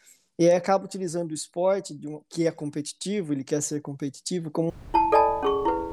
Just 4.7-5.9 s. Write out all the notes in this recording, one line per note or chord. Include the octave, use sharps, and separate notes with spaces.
E4 A5
A4 D5 D#5 G#5 A5 B5
C#4 G#4 C#6
E4 B4